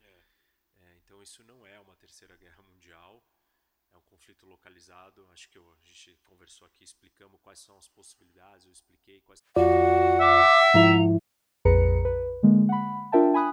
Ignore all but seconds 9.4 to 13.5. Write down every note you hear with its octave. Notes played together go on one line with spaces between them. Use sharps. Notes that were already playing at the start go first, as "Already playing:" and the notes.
F2 F4 F#4 D5 F#5
E5 D6
G#2 F3 E4 A#5
A#1 F2 G#4 B4 A#5 C#7
B4
D3 G#3 A#3
F#5 B5
D4 F4 A#4 E5 G5 A5
G#5 B5 D#6 F#6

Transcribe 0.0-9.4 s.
É. É, então isso não é uma terceira guerra mundial, é um conflito localizado. Acho que eu, a gente conversou aqui, explicamos quais são as possibilidades, eu expliquei quais